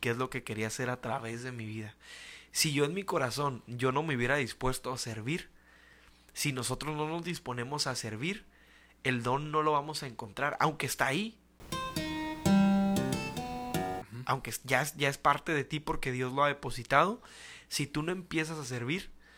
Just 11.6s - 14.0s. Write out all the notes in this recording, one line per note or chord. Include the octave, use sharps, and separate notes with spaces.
C5
D#4
G3
C3
A4
B3
F#2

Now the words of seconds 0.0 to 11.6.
qué es lo que quería hacer a través de mi vida. Si yo en mi corazón yo no me hubiera dispuesto a servir, si nosotros no nos disponemos a servir, el don no lo vamos a encontrar, aunque está ahí,